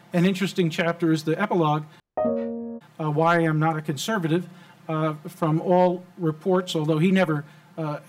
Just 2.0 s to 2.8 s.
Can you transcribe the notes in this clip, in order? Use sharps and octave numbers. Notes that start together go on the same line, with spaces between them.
D#5
A#3 C#5